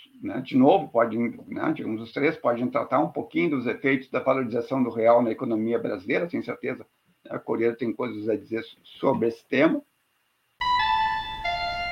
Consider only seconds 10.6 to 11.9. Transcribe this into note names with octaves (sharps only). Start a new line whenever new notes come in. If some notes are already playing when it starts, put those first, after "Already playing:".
B5
A5
F5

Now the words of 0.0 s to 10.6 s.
né, de novo, pode, né, digamos, os três podem tratar um pouquinho dos efeitos da valorização do real na economia brasileira, sem certeza. A Coreia tem coisas a dizer sobre esse tema.